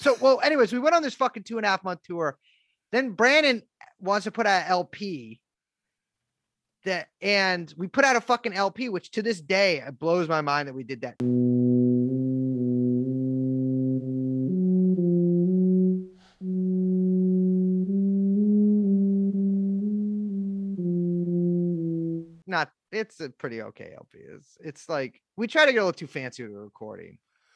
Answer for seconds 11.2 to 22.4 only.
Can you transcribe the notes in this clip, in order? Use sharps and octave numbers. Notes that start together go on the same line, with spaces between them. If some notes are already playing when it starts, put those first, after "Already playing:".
Already playing: B2
C3
B2
C3
C3
F#3
F3
F#3
F#3
G3
G#3
G3
G3
G#3
G3
F3
F3
E3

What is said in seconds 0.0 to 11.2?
So, well, anyways, we went on this fucking two and a half month tour. Then Brandon wants to put out an LP. That and we put out a fucking LP, which to this day it blows my mind that we did that.